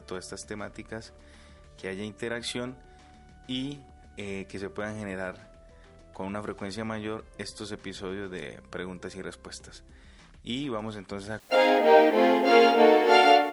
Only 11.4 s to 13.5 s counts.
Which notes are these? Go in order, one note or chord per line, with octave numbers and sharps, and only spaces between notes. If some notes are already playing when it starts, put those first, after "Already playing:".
C4 D#4 G#4 F5 F6
A#3 D#4 G4
A3 C4 F4 G#4
A#3 C#4 F4 G#4 F5 F6
A#3 D#4 F#4 A4
D4 F#4 A4 F5 F6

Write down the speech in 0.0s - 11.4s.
todas estas temáticas, que haya interacción y eh, que se puedan generar con una frecuencia mayor estos episodios de preguntas y respuestas. Y vamos entonces a